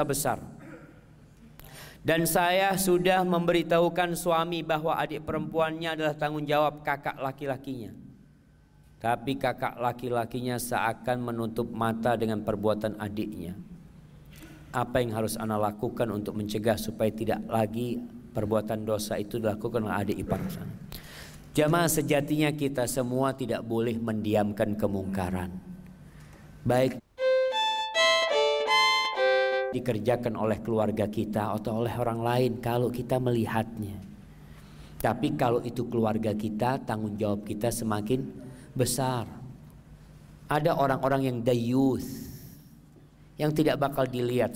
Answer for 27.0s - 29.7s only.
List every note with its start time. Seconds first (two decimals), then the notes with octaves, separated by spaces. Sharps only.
27.19 C5
27.53 A5
27.95 E5 C6
28.30 A4 D5
28.67 A5 C6
29.15 G4 C5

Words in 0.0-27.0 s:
besar. Dan saya sudah memberitahukan suami bahwa adik perempuannya adalah tanggung jawab kakak laki-lakinya. Tapi kakak laki-lakinya seakan menutup mata dengan perbuatan adiknya. Apa yang harus ana lakukan untuk mencegah supaya tidak lagi perbuatan dosa itu dilakukan oleh adik ipar sana. Jamaah sejatinya kita semua tidak boleh mendiamkan kemungkaran. Baik